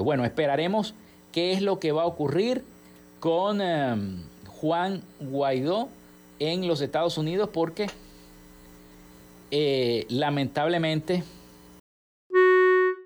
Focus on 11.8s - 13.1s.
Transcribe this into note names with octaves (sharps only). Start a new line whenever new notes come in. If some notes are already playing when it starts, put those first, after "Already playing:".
F#4